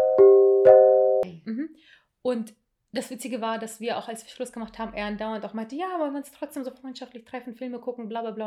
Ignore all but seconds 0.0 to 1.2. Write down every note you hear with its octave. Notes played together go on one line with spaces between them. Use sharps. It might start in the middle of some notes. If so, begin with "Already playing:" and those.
Already playing: C5 D#5 F#5
G4
C5 D#5 F#5